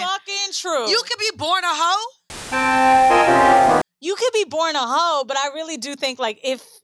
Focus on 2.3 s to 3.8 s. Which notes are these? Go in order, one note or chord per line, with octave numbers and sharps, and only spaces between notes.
C4 G5 A5
F4 A#4 D#5 G#5 C6 E6
C3 C#4 F4 G4
D#3 A#3 B3